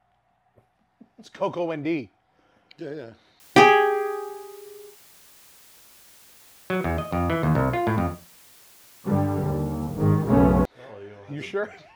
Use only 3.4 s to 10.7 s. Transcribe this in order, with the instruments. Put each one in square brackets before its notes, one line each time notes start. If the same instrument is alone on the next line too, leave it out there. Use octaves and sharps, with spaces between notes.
[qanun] G4 G#4
[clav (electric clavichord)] F#3
E2
D#5
F2
E3
D#2
C2
F4
A2
F2
[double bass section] G2 D3 G3
D#2
G1 G#2 D#3
B1 F#2 C#3 A3 B3 C#4